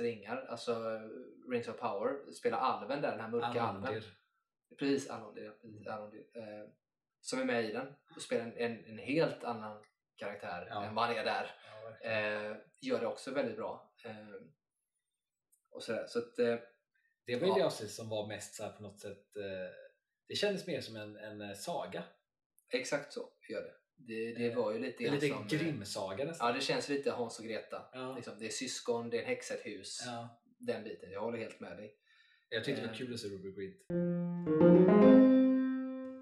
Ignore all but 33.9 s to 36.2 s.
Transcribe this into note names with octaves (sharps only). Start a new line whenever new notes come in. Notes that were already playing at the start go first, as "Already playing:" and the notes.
Already playing: F3
D#3
F3
F#3
G#3
C4